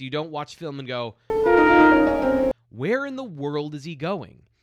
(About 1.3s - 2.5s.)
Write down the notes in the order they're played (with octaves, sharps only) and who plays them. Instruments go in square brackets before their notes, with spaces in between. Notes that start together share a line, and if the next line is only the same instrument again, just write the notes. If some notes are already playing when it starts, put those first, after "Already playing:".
Already playing: [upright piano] A4
[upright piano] F4 [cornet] A#4
[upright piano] D#4
F4
D#4
C#4
C#4
C4